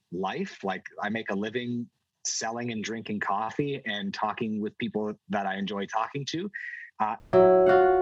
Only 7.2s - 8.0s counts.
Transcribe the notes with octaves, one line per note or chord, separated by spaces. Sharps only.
F#3 E4
F4 F#4 F5 F#5